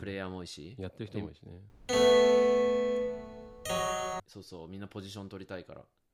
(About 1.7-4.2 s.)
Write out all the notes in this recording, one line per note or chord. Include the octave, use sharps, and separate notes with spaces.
A3 B3
F#3 D#5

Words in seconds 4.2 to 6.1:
そうそうみんなポジション取りたいから。